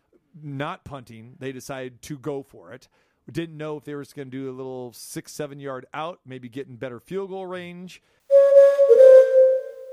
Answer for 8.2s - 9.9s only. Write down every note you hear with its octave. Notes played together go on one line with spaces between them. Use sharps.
C#5
C#5
A#4
C5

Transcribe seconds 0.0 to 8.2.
not punting, they decided to go for it. We didn't know if they were going to do a little six, seven yard out, maybe getting better field goal range